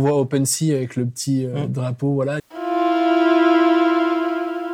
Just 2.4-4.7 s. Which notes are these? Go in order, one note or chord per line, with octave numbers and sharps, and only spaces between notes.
E4 F4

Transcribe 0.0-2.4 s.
voit OpenSea avec le petit euh, Mm. drapeau, voilà,